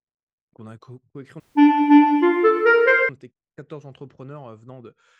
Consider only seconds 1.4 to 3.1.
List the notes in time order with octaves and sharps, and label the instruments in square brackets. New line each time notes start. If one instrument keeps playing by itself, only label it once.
[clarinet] D4
D4
F4
A4
A#4
C5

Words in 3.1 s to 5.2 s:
On était 14 entrepreneurs euh, venant de,